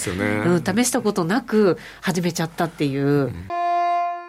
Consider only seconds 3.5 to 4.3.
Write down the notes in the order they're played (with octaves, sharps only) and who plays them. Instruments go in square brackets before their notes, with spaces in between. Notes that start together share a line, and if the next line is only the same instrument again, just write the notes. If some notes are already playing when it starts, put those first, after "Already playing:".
Already playing: [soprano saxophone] F4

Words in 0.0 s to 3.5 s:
ですよね。うん、試したことなく始めちゃったっていう。